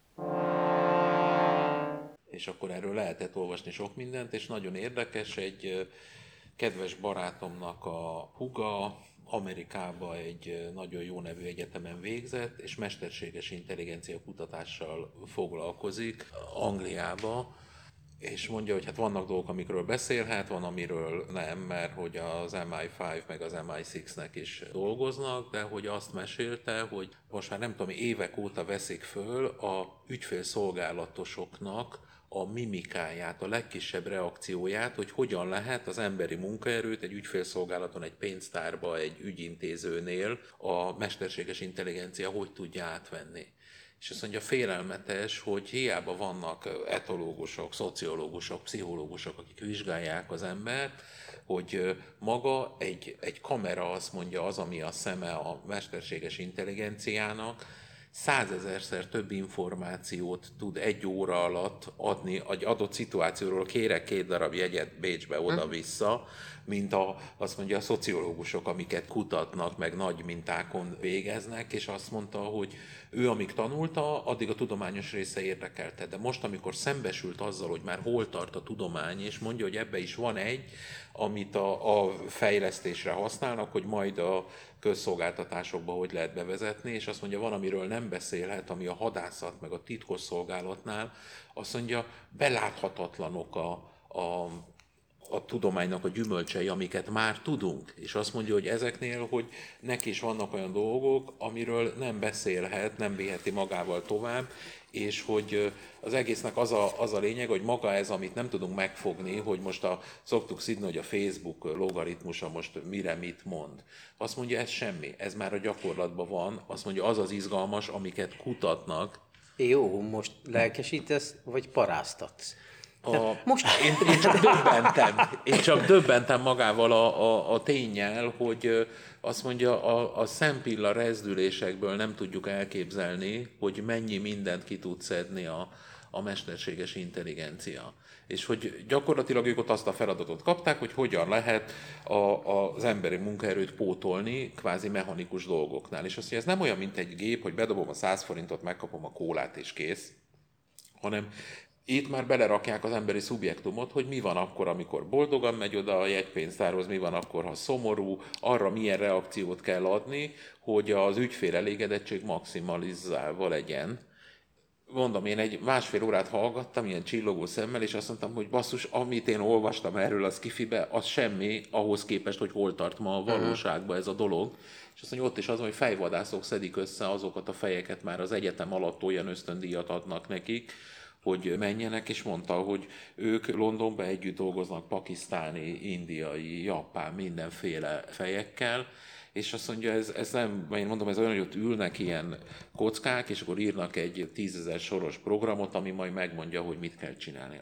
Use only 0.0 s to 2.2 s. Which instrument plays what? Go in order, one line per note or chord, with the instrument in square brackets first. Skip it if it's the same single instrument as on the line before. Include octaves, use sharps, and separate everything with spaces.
[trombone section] F2 D3 D#3 [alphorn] F3